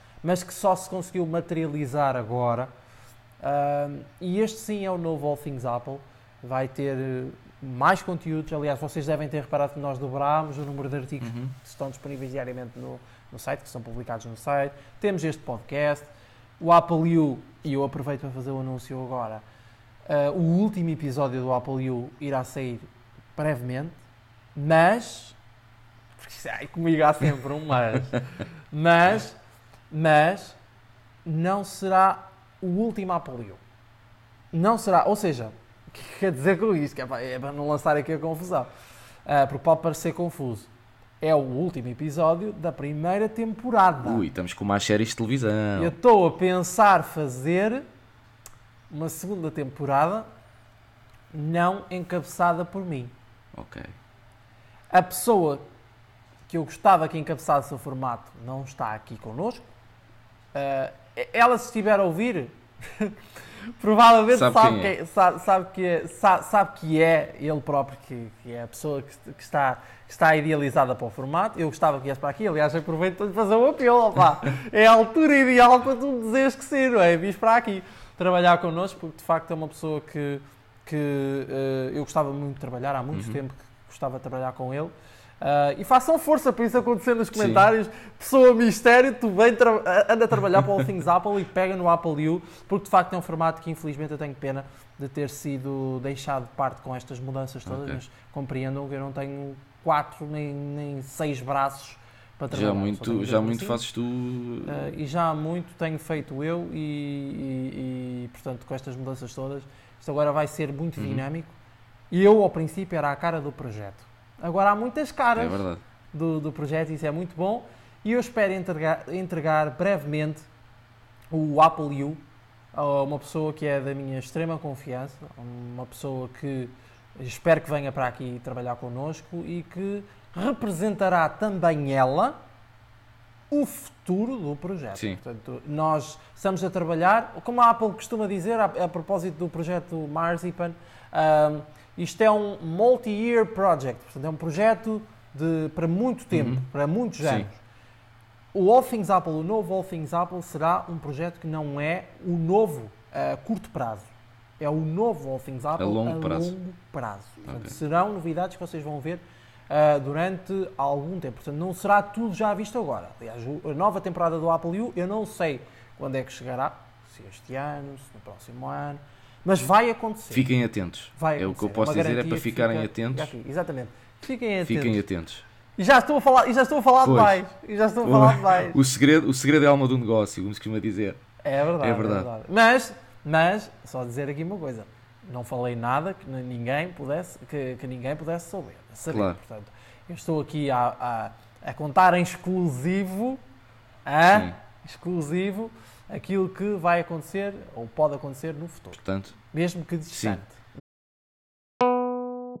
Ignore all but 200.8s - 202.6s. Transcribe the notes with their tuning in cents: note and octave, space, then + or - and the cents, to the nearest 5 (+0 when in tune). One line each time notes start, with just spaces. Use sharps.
B3 +5